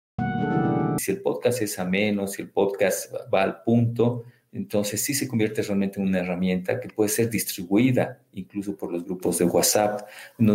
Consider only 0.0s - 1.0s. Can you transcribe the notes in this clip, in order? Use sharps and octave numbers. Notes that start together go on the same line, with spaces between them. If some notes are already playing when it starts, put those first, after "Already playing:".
B2 D#3 G3 A3 A#3 F#5
D#3 F#3 G#3 D4 G#4 A4
C#3 E3 C#4 E4 G4 F#5
B2 D4
D#3